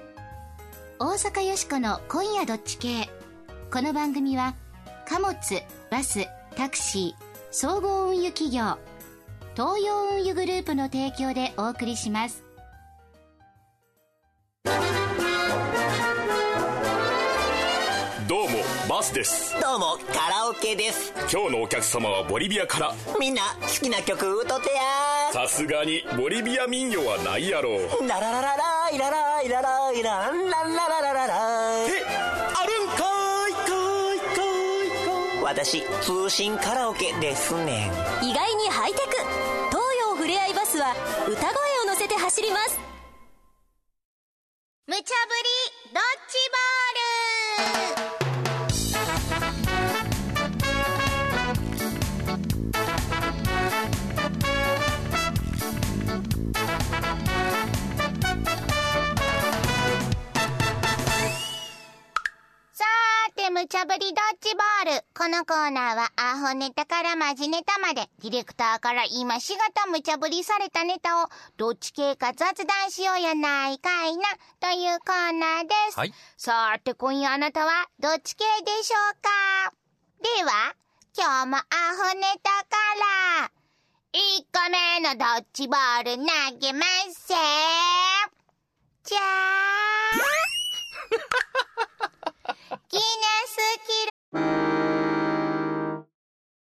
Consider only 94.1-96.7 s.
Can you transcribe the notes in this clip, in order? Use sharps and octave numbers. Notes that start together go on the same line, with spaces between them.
D#3 G#3 C#4 E4 G4 A#4